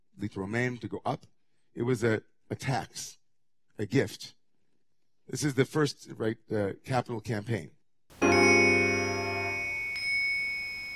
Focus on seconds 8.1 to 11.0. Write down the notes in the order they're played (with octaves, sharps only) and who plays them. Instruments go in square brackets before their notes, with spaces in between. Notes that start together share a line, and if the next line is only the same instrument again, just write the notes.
[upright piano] G2 G3 C4 F4 G#4 [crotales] D#7
[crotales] C#7
D#7
C#7